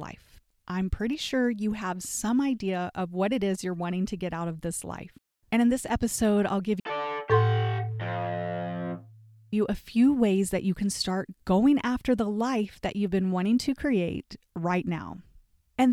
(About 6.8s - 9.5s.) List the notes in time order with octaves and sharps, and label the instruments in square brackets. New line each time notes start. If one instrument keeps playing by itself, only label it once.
[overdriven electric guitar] A4 D5
[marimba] A2 A4 C6 [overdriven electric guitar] G4 F#5
[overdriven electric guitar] F2